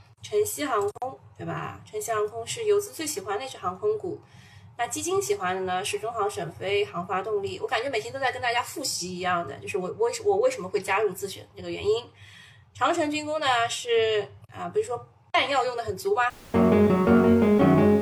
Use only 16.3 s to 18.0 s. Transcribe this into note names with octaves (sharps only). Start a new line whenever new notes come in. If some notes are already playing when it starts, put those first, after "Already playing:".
F#2 F#3 A#3
G#3
F#3
F#2 F#3 A#3
A#3
G#3
F#2 D#3 F#3 C#4
G#3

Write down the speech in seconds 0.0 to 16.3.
晨曦航空对吧？晨曦航空是游资最喜欢的一只航空股。那基金喜欢的呢是中航沈飞、航发动力。我感觉每天都在跟大家复习一样的，就是我为我为什么会加入自选这个原因。长城军工呢是啊，不是说弹药用的很足吗？